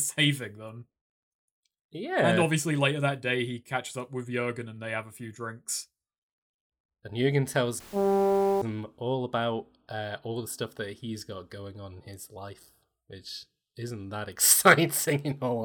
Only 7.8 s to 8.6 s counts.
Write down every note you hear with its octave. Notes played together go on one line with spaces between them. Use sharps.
G3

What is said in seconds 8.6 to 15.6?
him all about uh, all the stuff that he's got going on in his life, which isn't that exciting in all